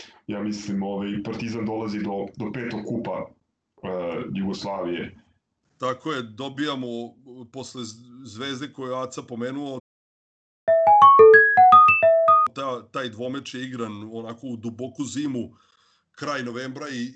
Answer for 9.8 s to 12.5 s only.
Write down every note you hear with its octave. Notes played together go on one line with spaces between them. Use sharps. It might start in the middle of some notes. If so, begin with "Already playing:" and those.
E5
G#5
C#6
A4
G#6
F#5
D#6
E7
E5
D#6